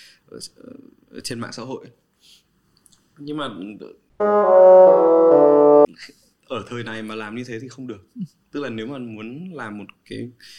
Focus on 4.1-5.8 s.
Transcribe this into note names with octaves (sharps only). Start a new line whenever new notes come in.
G#3
F#3
E3
D3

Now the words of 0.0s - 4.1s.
ở, ở trên mạng xã hội. Nhưng mà